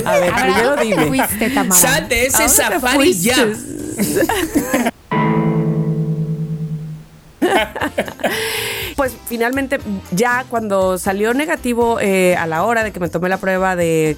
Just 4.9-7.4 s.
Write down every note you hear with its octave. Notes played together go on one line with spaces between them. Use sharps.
D#2 D#3 E3 G#3 A3 B5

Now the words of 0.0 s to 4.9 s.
A ver, ¿a primero dónde te fuiste, Tamara? sal de ¿A ese safari ya.